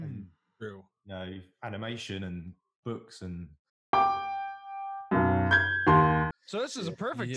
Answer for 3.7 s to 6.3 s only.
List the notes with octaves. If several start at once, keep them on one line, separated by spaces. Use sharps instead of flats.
G5 D6
B1 F#2
G6 G#6
D#2 C6